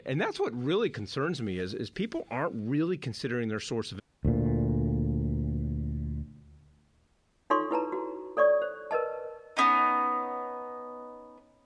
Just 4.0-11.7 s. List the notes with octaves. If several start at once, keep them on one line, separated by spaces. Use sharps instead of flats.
D2 A#2
D#4 F4 A4 C#5 C6 C#6
E4 B4 A5 A#5
F#4
A4 C#5 D5 C#6
C5
A#4 B4 D#5 A5
B3 C#4 D#4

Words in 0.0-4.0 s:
And that's what really concerns me is, is people aren't really considering their source of